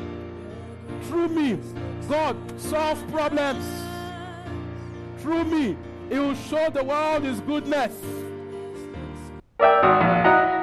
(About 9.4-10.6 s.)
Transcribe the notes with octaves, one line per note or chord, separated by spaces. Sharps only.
A#4 D5 E5 G5
G#1 F#4 D#6
A#1
E4 F#4 D#5 F#5 A#5